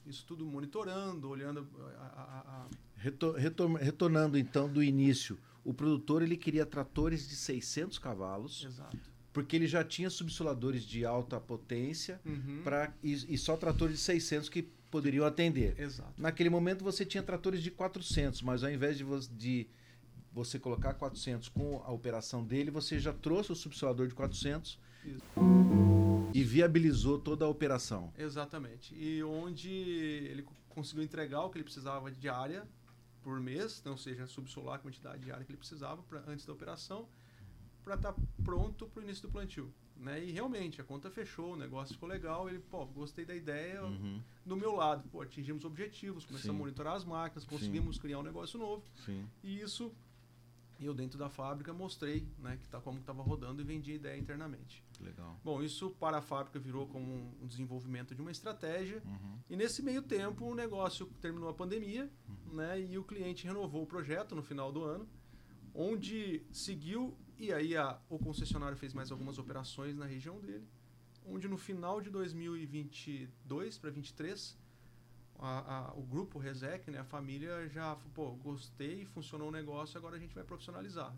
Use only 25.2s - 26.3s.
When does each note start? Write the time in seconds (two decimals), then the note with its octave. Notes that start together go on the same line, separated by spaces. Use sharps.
25.37 F#3 B3 F4
25.70 G2 E4 A4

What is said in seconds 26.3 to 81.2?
e viabilizou toda a operação. Exatamente. E onde ele conseguiu entregar o que ele precisava de área por mês, então, ou seja, subsolar a quantidade de área que ele precisava pra, antes da operação, para estar tá pronto para o início do plantio. Né? E realmente, a conta fechou, o negócio ficou legal. Ele, pô, gostei da ideia. Uhum. Do meu lado, pô, atingimos objetivos, começamos Sim. a monitorar as máquinas, conseguimos Sim. criar um negócio novo. Sim. E isso, eu dentro da fábrica mostrei né, que tá, como estava rodando e vendi a ideia internamente. Legal. Bom, isso para a fábrica virou como um desenvolvimento de uma estratégia. Uhum. E nesse meio tempo, o negócio terminou a pandemia uhum. né, e o cliente renovou o projeto no final do ano, onde seguiu e aí a, o concessionário fez mais algumas operações na região dele, onde no final de 2022 para 2023 a, a, o grupo Resec, né, a família já, pô, gostei, funcionou o negócio, agora a gente vai profissionalizar.